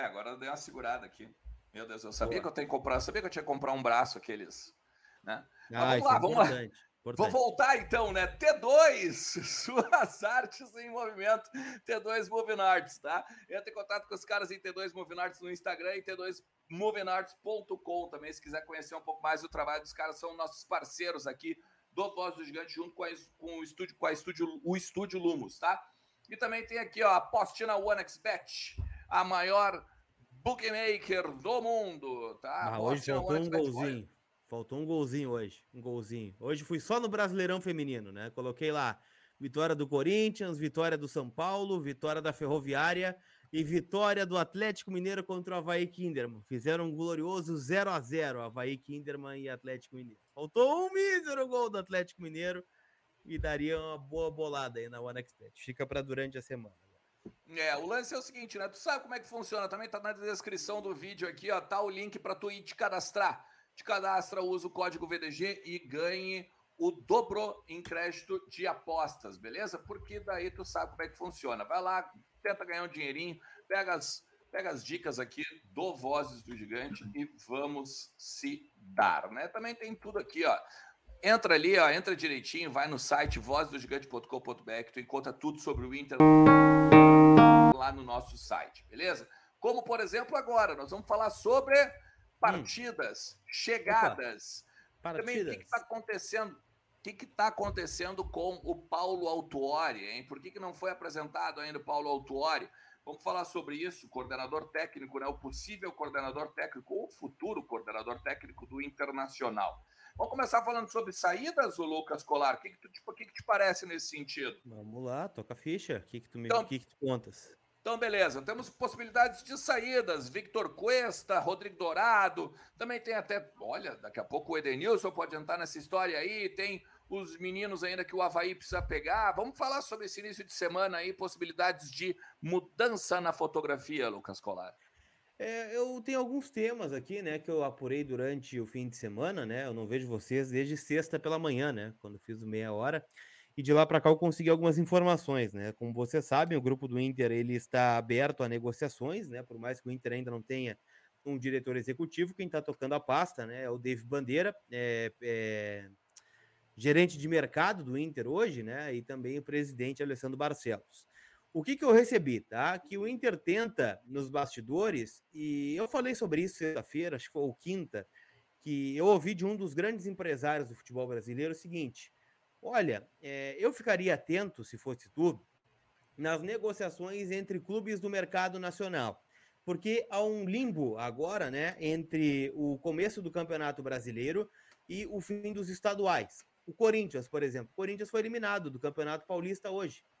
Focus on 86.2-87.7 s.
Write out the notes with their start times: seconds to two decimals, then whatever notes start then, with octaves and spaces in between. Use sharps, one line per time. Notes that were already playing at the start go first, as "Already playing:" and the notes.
Already playing: D#3
86.46 C#4
86.92 D#3
87.37 A#3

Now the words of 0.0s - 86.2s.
Agora deu uma segurada aqui. Meu Deus, eu sabia boa. que eu tenho que comprar, sabia que eu tinha que comprar um braço aqueles, né? Ah, vamos lá, é vamos lá. Importante. Vou voltar então, né? T2, suas artes em movimento, T2 Moving Arts, tá? Entre em contato com os caras em T2 Moving Arts no Instagram e T2movinarts.com também, se quiser conhecer um pouco mais do trabalho dos caras, são nossos parceiros aqui do Voz do Gigante, junto com, a, com o estúdio, com a estúdio, o estúdio Lumos, tá? E também tem aqui, ó, a Postina OneXBet, a maior bookmaker do mundo, tá? Ah, hoje faltou um golzinho. Faltou um golzinho hoje, um golzinho. Hoje fui só no Brasileirão Feminino, né? Coloquei lá vitória do Corinthians, vitória do São Paulo, vitória da Ferroviária e vitória do Atlético Mineiro contra o Havaí Kinderman. Fizeram um glorioso 0 a 0 Havaí Kinderman e Atlético Mineiro. Faltou um mísero gol do Atlético Mineiro e daria uma boa bolada aí na OneXBet. Fica para durante a semana. É, o lance é o seguinte, né? Tu sabe como é que funciona? Também tá na descrição do vídeo aqui, ó, tá o link para tu ir te cadastrar te cadastra, usa o código VDG e ganhe o dobro em crédito de apostas, beleza? Porque daí tu sabe como é que funciona. Vai lá, tenta ganhar um dinheirinho, pega as, pega as dicas aqui do Vozes do Gigante e vamos se dar, né? Também tem tudo aqui, ó. Entra ali, ó, entra direitinho, vai no site vozdogigante.com.br, tu encontra tudo sobre o Inter